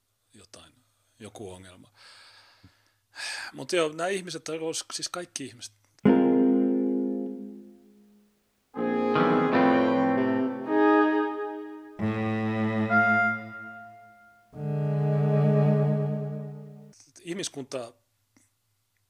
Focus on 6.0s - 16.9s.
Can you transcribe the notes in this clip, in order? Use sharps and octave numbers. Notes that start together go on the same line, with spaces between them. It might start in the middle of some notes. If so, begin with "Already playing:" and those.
G#3 C4 F4 A#4
A#1 C4 G#4
B1 D#3 E3 G3
F2 A2 A3 C4 B4 C#5 G5
C3
D#4 G#4
A2
F5
D3 G#3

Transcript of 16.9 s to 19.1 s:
ihmiskunta,